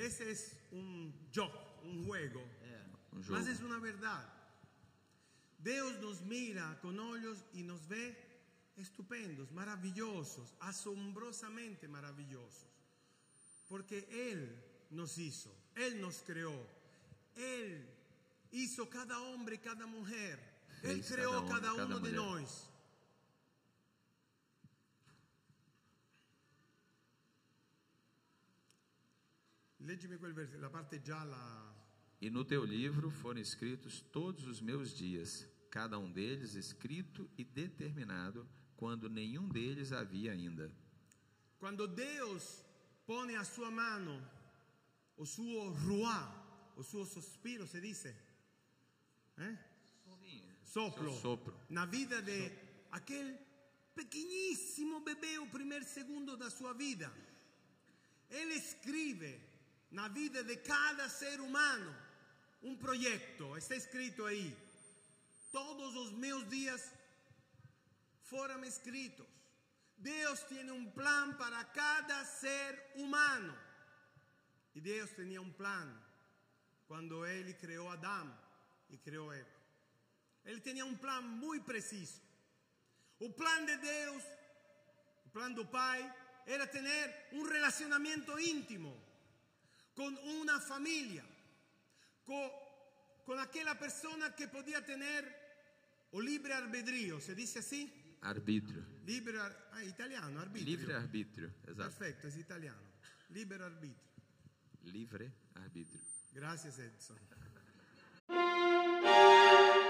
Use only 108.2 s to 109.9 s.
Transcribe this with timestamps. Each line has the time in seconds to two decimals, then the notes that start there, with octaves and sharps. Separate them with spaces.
108.31 F4
109.03 G4 D5 F5 G#5 A#5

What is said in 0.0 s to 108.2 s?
ese es un joke, un juego. Mas es una verdad. Dios nos mira con ojos y nos ve estupendos, maravillosos, asombrosamente maravillosos. Porque Él nos hizo, Él nos creó, Él hizo cada hombre y cada mujer. Él creó cada cada, hombre, cada uno de mulher. E no teu livro foram escritos todos os meus dias, cada um deles escrito e determinado, quando nenhum deles havia ainda. Quando Deus pone a sua mano, o suo ruá, o suo sospiro, se dice, eh? soplo, Seu sopro. na vida de aquel pequeñísimo bebê, o primeiro segundo da sua vida. Ele escreve na vida de cada ser humano um projeto, está escrito aí. Todos os meus dias foram escritos. Deus tem um plan para cada ser humano. E Deus tinha um plan quando Ele criou Adão e criou Eva. Ele tinha um plan muito preciso. O plan de Deus, o plan do Pai, era ter um relacionamento íntimo com uma família, com, com aquela pessoa que podia ter o livre arbitrio, se diz assim? Arbítrio. Libre, ar- ah, italiano, arbitrio. Livre arbítrio. Exato. Perfetto, è italiano. Libero arbitrio. Livre arbítrio. Gracias, Edson.